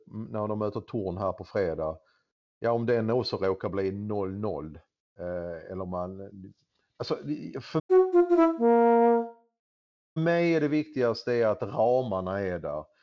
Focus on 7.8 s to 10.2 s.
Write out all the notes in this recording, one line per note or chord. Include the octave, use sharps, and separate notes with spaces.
F#4
F4
F4
E4
A#3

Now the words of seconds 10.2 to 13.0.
mig är det viktigaste att ramarna är där.